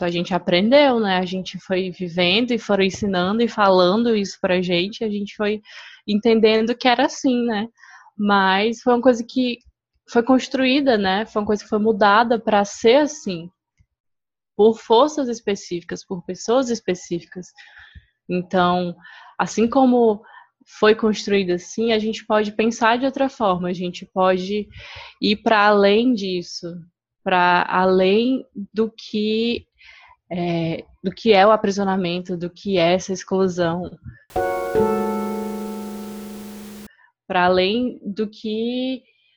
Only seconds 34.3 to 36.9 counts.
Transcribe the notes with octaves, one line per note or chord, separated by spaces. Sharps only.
F4 F#4 A#4 C#5 F#5
G#3 F#4 A4